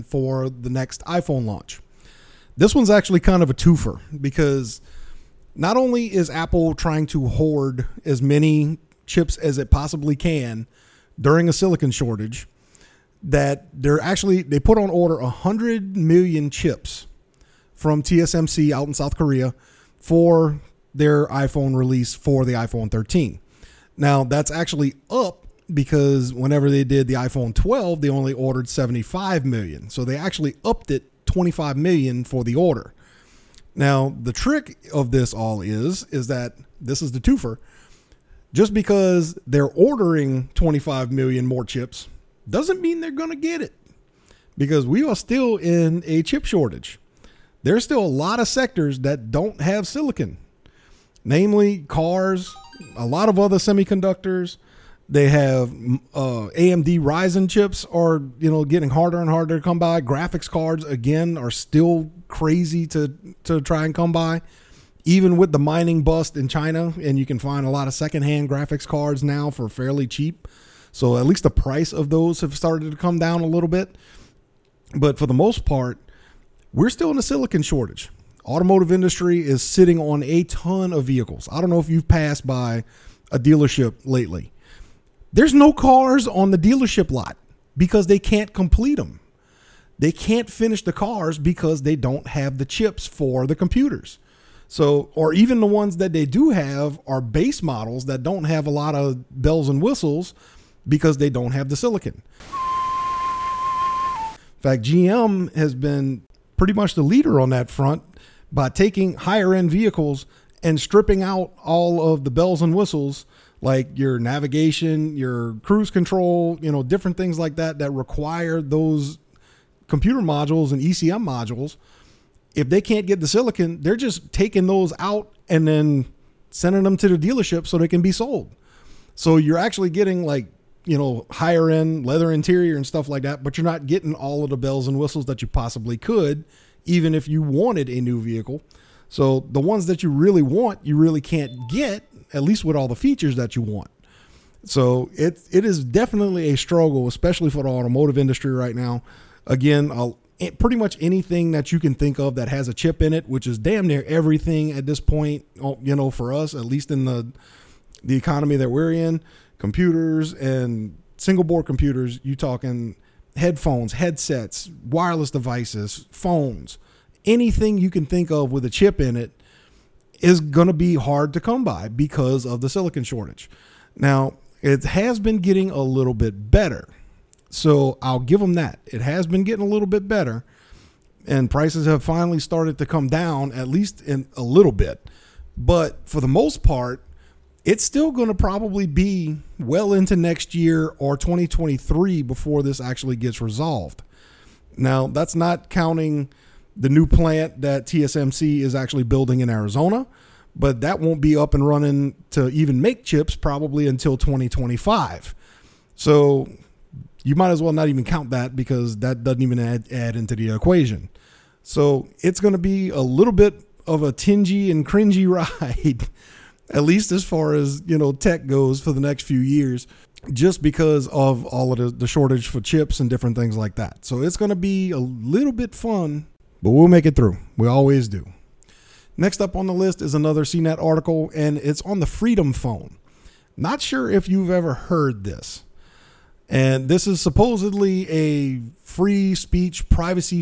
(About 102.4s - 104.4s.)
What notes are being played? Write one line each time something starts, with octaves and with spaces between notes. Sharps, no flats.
C#6
C6
A5